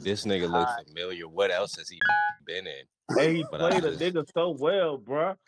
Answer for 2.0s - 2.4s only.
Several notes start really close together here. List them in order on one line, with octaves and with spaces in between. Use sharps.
G#6 F#6 G#5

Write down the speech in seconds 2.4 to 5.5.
been in? Hey, he But played a just- nigga so well, bruh.